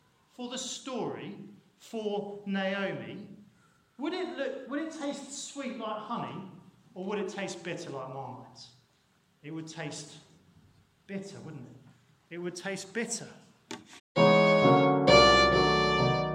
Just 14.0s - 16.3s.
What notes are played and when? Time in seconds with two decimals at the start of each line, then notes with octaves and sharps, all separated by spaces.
14.16 E3 G#3 B3 D#4 C#5
14.62 D3 F#3 A#3 C#4
15.07 C2 A#2 F#3 A#3 D5
15.52 D#3 F#3 A3 D4 D5
15.98 D#3 F#3 B3 D#4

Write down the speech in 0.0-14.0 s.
for the story for Naomi, would it, look, would it taste sweet like honey, or would it taste bitter like marmite? It would taste bitter, wouldn't it? It would taste bitter.